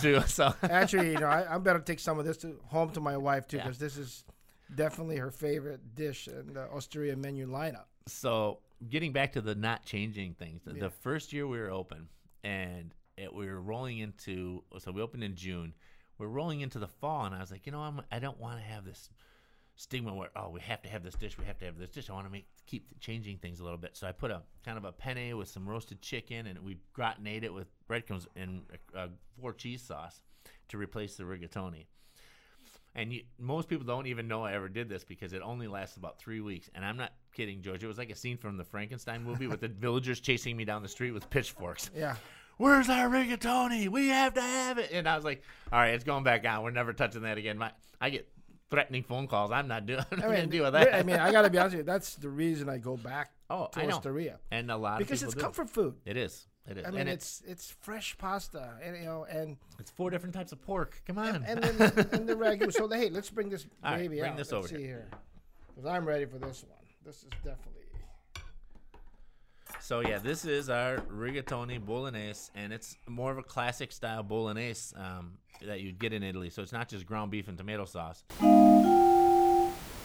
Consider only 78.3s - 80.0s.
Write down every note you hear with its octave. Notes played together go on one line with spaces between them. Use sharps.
G#3 B3 D#4 D#5 F5
F4 F#5 G5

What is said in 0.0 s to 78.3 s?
two. So actually, you know, I, I better take some of this to home to my wife too Yeah. because this is definitely her favorite dish in the Osteria menu lineup. so getting back to the not changing things. The- Yeah. The first year we were open, and it, we were rolling into. So we opened in June. We're rolling into the fall, and I was like, you know, I'm, I don't want to have this stigma where oh we have to have this dish, we have to have this dish. I want to make keep changing things a little bit. So I put a kind of a penne with some roasted chicken, and we gratinate it with breadcrumbs and uh, four cheese sauce to replace the rigatoni. And you, most people don't even know I ever did this because it only lasts about three weeks. And I'm not kidding, George. It was like a scene from the Frankenstein movie with the villagers chasing me down the street with pitchforks. Yeah. Where's our rigatoni? We have to have it. And I was like, all right, it's going back on. We're never touching that again. My, I get threatening phone calls. I'm not doing. I'm not gonna deal with that. I mean, I got to be honest with you. That's the reason I go back Oh, to I know. Osteria and a lot because of it's do. comfort food. It is. It is. I mean, and it's it's fresh pasta, and you know, and it's four different types of pork. Come on. and then the, and the ragu. So hey, let's bring this All right, baby bring out. this let's over see here, because I'm ready for this one. This is definitely So yeah, this is our rigatoni bolognese, and it's more of a classic style bolognese um, that you'd get in Italy. So it's not just ground beef and tomato sauce.